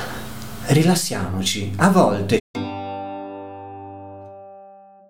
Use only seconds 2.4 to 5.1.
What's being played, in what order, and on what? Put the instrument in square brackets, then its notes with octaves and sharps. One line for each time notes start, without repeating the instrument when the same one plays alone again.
[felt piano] G2 B3 [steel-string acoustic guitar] G3